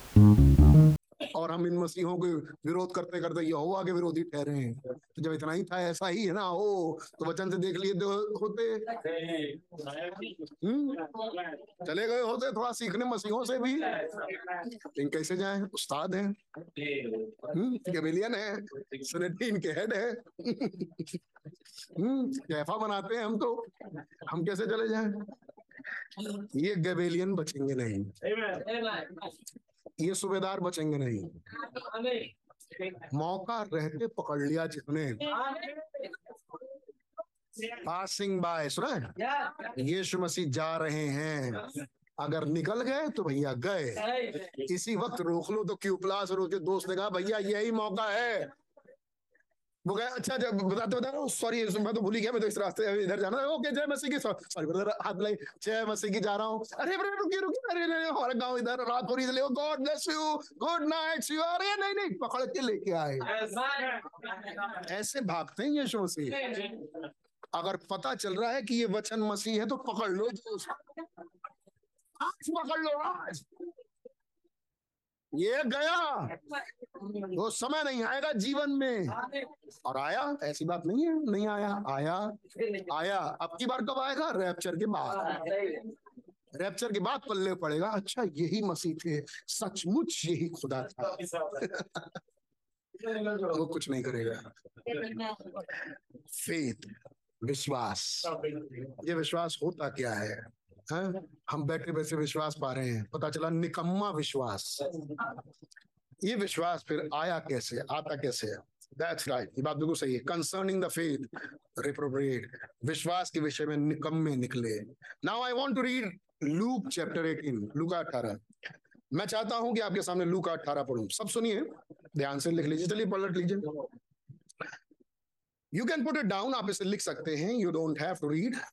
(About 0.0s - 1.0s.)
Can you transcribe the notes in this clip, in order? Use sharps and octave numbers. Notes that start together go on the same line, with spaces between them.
G#2
C#2
D2
D#3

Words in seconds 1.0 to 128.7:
और हम इन मसीहों के विरोध करते करते यहोवा के विरोधी ठहरे हैं। तो जब इतना ही था, ऐसा ही है ना? हो तो वचन से देख लिए होते। हम्म चले गए होते थोड़ा सीखने मसीहों से भी। लेकिन कैसे जाए? उस्ताद हैं। हम्म गबेलियन है। सुनेटी इनके हेड है। हम्म कैफा बनाते हैं हम तो। हम कैसे चले जाए? ये गबेलियन बचेंगे नहीं। ये सूबेदार बचेंगे नहीं। मौका रहते पकड़ लिया जिसने। पासिंग बाय, सुना? यीशु मसीह जा रहे हैं। अगर निकल गए तो भैया गए। इसी वक्त रोक लो तो क्यों? प्लास रोके, दोस्त ने कहा, भैया, यही मौका है। वो कहे अच्छा जब बताते बता रहा। सॉरी मैं तो भूल ही गया, मैं तो इस रास्ते इधर जाना था। ओके, जय मसीह की सॉरी ब्रदर हाथ मिलाई। जय मसीह की जा रहा हूँ। अरे ब्रदर रुकिए रुकिए। अरे नहीं हमारा गाँव इधर, रात हो रही है God bless you good night you अरे, नहीं नहीं, पकड़ के लेके आए। ऐसे भागते हैं यीशु मसीह। अगर पता चल रहा है कि ये वचन मसीह है तो पकड़ लो आज पकड़ लो, आज। ये गया। वो समय नहीं आएगा जीवन में। और आया? ऐसी बात नहीं है। नहीं आया। आया। आया। अब की बार कब आएगा? रैप्चर के बाद। रैप्चर के बाद पल्ले पड़ेगा। अच्छा यही मसीह थे। सचमुच यही खुदा था। वो कुछ नहीं करेगा। फेथ विश्वास। ये विश्वास होता क्या है? हैं? हम बैठे बैठे विश्वास पा रहे हैं। पता चला निकम्मा विश्वास। ये विश्वास फिर आया कैसे? आता कैसे है? दैट्स राइट ये बात बिल्कुल सही है। कंसर्निंग द फेथ रिप्रोप्रिएट विश्वास के विषय में निकम्मे निकले। Now I want to read Luke chapter 18 लूका 18 मैं चाहता हूँ कि आपके सामने लूका 18 पढ़ूं। सब सुनिए। ध्यान से लिख लीजिए। चलिए पलट लीजिए। You can put it down आप इसे लिख सकते हैं you don't have to read